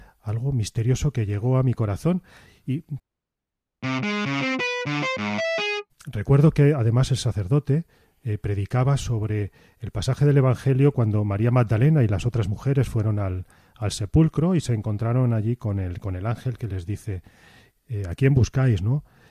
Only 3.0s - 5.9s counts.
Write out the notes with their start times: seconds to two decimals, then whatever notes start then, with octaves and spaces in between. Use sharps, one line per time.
3.83 C3
4.03 G#3
4.26 C#3
4.41 C4
4.60 B4
4.86 D3
5.03 C5
5.18 G#2
5.38 E5
5.58 G#4